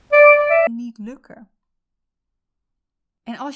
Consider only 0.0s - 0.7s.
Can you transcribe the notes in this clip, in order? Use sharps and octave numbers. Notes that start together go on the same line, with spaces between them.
D5
E5